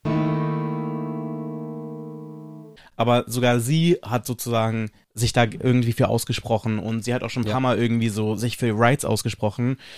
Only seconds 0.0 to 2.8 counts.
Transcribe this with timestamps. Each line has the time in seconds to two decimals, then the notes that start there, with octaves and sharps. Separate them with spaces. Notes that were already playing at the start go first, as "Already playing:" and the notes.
0.05 D#3 A3 A#3 D#4 E4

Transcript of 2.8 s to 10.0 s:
Aber sogar sie hat sozusagen sich da irgendwie für ausgesprochen und sie hat auch schon ein Ja. paar Mal irgendwie so sich für Rights ausgesprochen